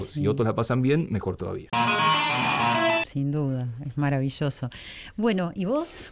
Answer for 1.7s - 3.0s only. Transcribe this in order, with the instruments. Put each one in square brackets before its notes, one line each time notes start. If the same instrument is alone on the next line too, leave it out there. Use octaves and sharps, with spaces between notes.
[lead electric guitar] A#2
G#3
D#3
D4
B2
D2
A#2
E4
A5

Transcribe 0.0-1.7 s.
Si otros la pasan bien, mejor todavía.